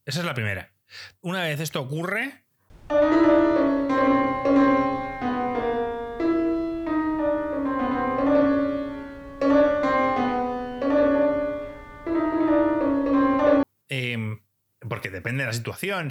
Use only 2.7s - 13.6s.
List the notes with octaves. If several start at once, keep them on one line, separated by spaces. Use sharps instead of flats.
D4
D#4
E4
D4
C#4
C4
C#4
C4
C#4
C4
B3
A#3
E4
D#4
D4
C#4
C4
B3
C4
C#4
D4
C#4
C#4
D4
C4
B3
C#4
D4
C#4
D4
E4
D#4
E4
D#4
D4
C#4
C#4
C4
D4
C#4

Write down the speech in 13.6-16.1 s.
em, porque depende de la situación.